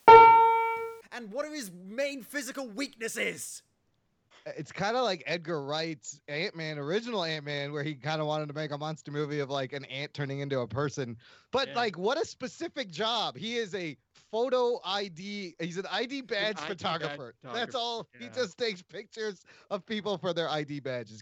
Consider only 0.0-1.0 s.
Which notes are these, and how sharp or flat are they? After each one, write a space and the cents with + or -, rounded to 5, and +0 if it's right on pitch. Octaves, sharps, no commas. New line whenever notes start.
A#4 -45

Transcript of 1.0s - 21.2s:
And what are his main physical weaknesses? It's kind of like Edgar Wright's Ant Man, original Ant Man, where he kind of wanted to make a monster movie of like an ant turning into a person. But Yeah. like, what a specific job! He is a photo ID. He's an ID badge ID badge photographer. That's photographer, all. He just takes pictures of people for their ID badges.